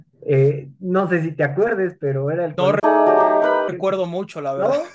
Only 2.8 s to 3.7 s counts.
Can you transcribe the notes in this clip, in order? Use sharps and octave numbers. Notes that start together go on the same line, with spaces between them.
A3 D#4 G#4 D5
F#3 G4
D#4 G4
A#4 B4 B5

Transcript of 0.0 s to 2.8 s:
Eh, no sé si te acuerdes, pero era el No colegio.